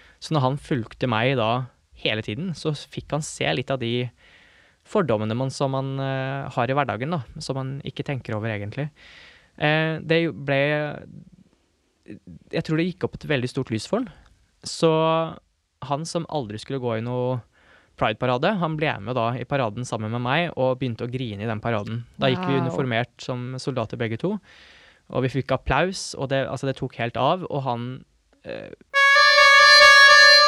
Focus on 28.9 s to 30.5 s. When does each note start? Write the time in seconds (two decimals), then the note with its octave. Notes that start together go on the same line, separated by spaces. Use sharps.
28.94 C#5
29.15 D5
29.38 C#5
29.59 D5
29.81 C#5
30.08 D5